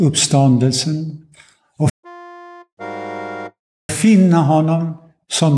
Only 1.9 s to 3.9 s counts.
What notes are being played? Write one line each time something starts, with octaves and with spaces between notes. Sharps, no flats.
F4
G#2 G3 F#4 A#4 F5